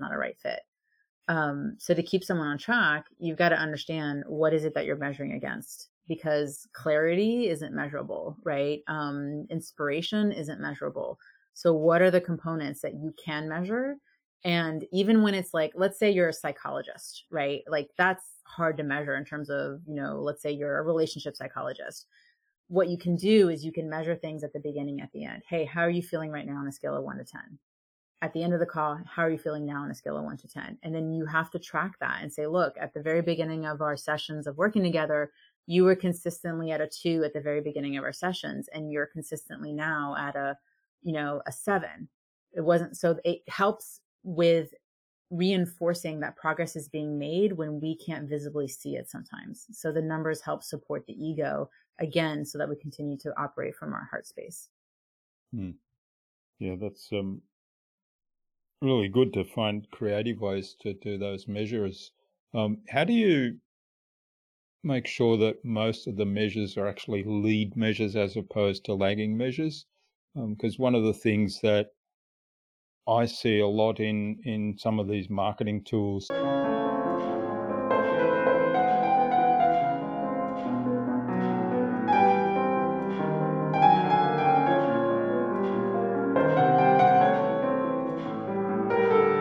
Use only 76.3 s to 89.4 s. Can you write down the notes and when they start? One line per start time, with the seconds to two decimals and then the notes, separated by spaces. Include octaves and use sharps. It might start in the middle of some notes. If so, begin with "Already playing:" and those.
Already playing: E3 C#4 C#5
76.43 C#3
76.64 A3
76.85 C4
77.06 F3
77.27 A2
77.48 G#3
77.69 C4
77.90 A3 C5
78.12 E3
78.19 B4
78.33 C4
78.47 C5
78.54 E3
78.74 G#3 F#5
78.95 E3
79.03 G5
79.17 B3
79.31 F#5
79.38 E3
79.59 E3 F5
79.80 C#3
80.01 G#3
80.23 C4
80.44 G#3
80.65 B2
80.86 B3
81.07 B2
81.28 F#3
81.50 A2
81.71 B3
81.92 A2
82.08 G#5
82.13 G3 G5
82.34 E3
82.56 C4
82.76 E3
82.98 G3
83.19 D#3
83.40 C4
83.61 D#3
83.74 G5
83.82 F#3 G#5
84.04 D3
84.10 G#5
84.25 A#3
84.38 G5
84.46 C#4
84.66 F3 C#5
84.87 A#2
85.09 G#3
85.30 B3
85.52 G3
85.72 A#2
85.94 A#3
86.15 C#4
86.36 D#3 C5
86.57 C3 F#5
86.78 G3 G5
86.99 C3 F#5
87.20 A3 C#5
87.41 E3
87.62 C4
87.84 E3
88.05 E3
88.26 A2
88.47 G3
88.69 A2
88.89 G3 A#4
89.10 D3 A4